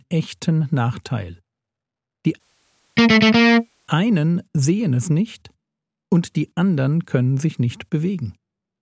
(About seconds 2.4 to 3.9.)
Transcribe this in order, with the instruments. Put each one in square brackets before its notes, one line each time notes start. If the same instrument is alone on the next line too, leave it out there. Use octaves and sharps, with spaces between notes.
[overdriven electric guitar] A#3
A3
A3
A#3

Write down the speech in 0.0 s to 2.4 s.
echten Nachteil. Die